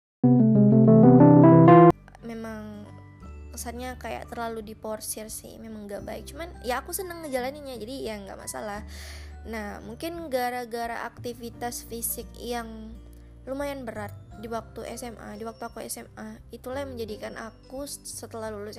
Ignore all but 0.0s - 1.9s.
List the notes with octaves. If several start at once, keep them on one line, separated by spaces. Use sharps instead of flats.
C3 B3
C3 A3
C3 G#3
C3 A3
E3 A3
C3 B3
E3 D4
C3
E4
E3
E3 F4